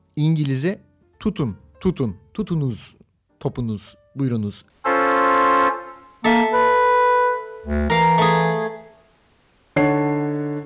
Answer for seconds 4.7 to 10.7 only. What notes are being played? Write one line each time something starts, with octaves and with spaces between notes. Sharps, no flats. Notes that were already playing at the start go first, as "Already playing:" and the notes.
C#4 F4 A4 C5
A#3 A4 E5
B4
D2
E3 A#4 F5
A3 G#4
D3 D#4 C#5 F#5 A5 C7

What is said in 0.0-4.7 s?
İngiliz'e tutun tutun, tutunuz, topunuz, buyurunuz